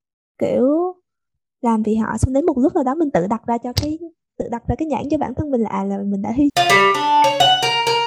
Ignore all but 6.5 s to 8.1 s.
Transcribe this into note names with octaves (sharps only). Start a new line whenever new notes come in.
F4
G3
D4
C#5
F#5
A#4
A#4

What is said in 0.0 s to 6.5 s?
kiểu làm vì họ xong đến một lúc nào đó mình tự đặt ra cho cái tự đặt ra cái nhãn cho bản thân mình là à, là mình đã hy